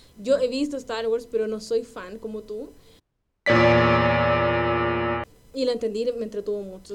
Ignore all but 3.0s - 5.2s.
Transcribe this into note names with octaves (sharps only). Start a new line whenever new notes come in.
E2 A#2 C#5 D5 B6